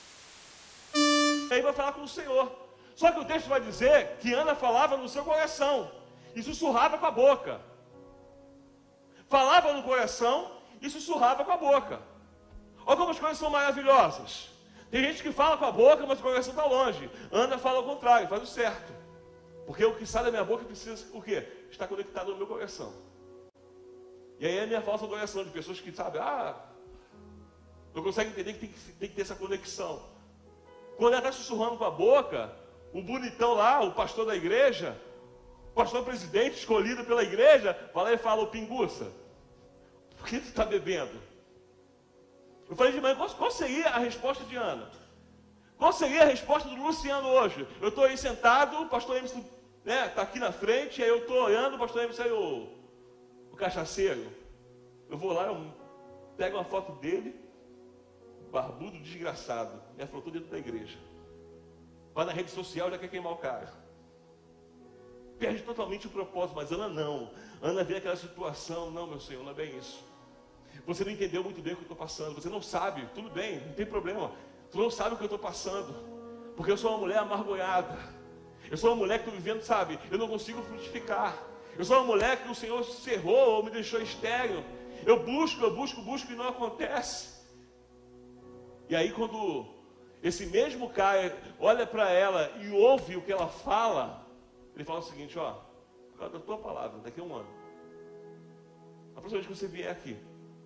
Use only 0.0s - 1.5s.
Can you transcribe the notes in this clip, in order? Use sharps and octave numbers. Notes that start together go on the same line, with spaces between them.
D4 D5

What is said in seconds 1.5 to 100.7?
aí vai falar com o Senhor. Só que o texto vai dizer que Ana falava no seu coração e sussurrava com a boca. Falava no coração e sussurrava com a boca. Olha como as coisas são maravilhosas. Tem gente que fala com a boca, mas o coração está longe. Ana fala ao contrário, faz o certo. Porque o que sai da minha boca precisa o quê? Estar conectado no meu coração. E aí é a minha falsa adoração de pessoas que sabem, ah, não conseguem entender que tem, que tem que ter essa conexão. Quando ela está sussurrando com a boca, o bonitão lá, o pastor da igreja, o pastor presidente escolhido pela igreja, fala e fala, ô pinguça, por que tu está bebendo? Eu falei de manhã, qual seria a resposta de Ana? Qual seria a resposta do Luciano hoje? Eu estou aí sentado, o pastor Emerson está né, aqui na frente, aí eu estou olhando, o pastor Emerson aí, o, o cachaceiro. Eu vou lá, eu pego uma foto dele, barbudo desgraçado, me afrontou dentro da igreja. Vai na rede social, já quer queimar o cara. Perde totalmente o propósito, mas Ana não. Ana vê aquela situação, não, meu Senhor, não é bem isso. Você não entendeu muito bem o que eu estou passando, você não sabe, tudo bem, não tem problema. Tu não sabe o que eu estou passando, porque eu sou uma mulher amargurada. Eu sou uma mulher que estou vivendo, sabe, eu não consigo frutificar. Eu sou uma mulher que o Senhor cerrou ou me deixou estéreo. Eu busco, eu busco, busco e não acontece. E aí quando esse mesmo cara olha para ela e ouve o que ela fala, ele fala o seguinte, ó, por causa da tua palavra, daqui a um ano, a próxima vez que você vier aqui,